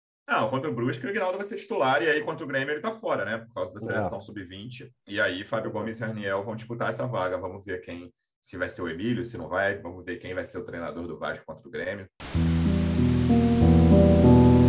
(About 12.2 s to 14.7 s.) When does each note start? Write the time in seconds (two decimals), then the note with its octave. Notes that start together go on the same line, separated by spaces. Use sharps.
12.34 E2
12.65 G3
12.98 B2
13.29 A#3
13.61 E2
13.91 G3
14.24 B2